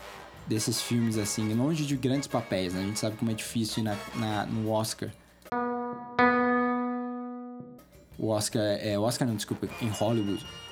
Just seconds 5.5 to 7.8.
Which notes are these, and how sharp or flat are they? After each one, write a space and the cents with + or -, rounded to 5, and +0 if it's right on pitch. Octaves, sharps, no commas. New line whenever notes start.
B3 -30
B3 -10